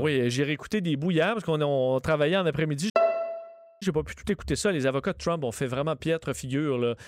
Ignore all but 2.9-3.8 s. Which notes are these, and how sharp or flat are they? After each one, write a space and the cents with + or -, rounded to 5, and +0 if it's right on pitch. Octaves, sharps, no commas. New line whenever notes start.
E5 +20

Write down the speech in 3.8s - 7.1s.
J'ai pas pu tout écouter ça. Les avocats de Trump ont fait vraiment piètre figure, là.